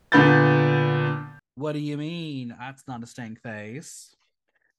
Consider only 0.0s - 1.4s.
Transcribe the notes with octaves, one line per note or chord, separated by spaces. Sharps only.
A#2 D3 B3 B5 G6 A6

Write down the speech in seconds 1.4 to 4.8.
"What do you mean? That's not a stank face."